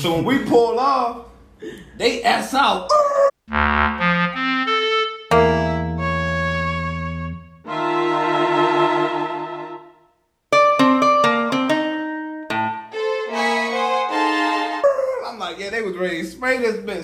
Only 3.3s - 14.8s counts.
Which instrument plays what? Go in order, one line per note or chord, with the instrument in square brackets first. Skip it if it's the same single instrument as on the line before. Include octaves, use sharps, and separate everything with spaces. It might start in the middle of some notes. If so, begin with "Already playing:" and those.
[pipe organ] D2
F3
C4
A4
[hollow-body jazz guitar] E2 [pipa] A#3 [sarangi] E4
[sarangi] C#5
[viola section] D#3 F4 E5 A5 A#5
[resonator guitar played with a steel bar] D5
C4
D5
A#3
C4
D#4
A2
[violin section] A4 C5
A#3 E5 G#5 B5 C#6 D#6
C5 F#5 G#5 D#6
D#4 G#4 A4 F5 A5 C6